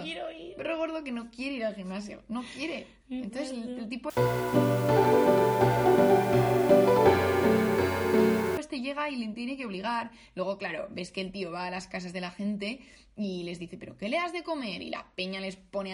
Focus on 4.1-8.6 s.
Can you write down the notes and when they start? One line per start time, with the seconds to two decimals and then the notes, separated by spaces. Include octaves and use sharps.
4.17 B1 B4
4.53 B2 G3 D4
4.89 B1 A4
4.97 G4
5.04 A4
5.13 B4
5.25 B2 G3 D4
5.38 A4
5.61 B1 G4
5.86 F#4
5.97 B2 G3 D4
6.10 G4
6.33 B1
6.69 B2 G3 D4
6.87 B4
6.96 A4
7.06 F#2 G4
7.42 F#3 A3
7.78 F#2
8.14 F#3 A3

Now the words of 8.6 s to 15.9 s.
este llega y le tiene que obligar. Luego, claro, ves que el tío va a las casas de la gente y les dice, ¿pero qué le has de comer? Y la peña les pone